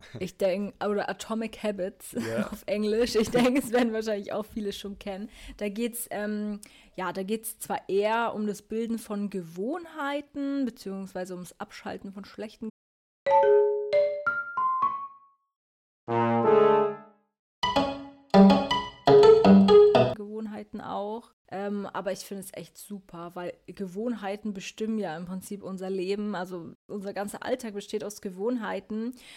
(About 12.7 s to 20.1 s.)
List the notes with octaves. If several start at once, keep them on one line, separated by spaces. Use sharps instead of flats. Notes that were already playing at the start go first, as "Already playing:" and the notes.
C#5 A5
G#4
D5
F6
C6
C#6
A#2
D3 G#3 A3 G#4 A4
B5
C#4
G3
C#4
B5
C#3
A4
G2
G#4
B2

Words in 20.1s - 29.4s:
Gewohnheiten auch. Ähm, aber ich finde es echt super, weil Gewohnheiten bestimmen ja im Prinzip unser Leben. Also unser ganzer Alltag besteht aus Gewohnheiten.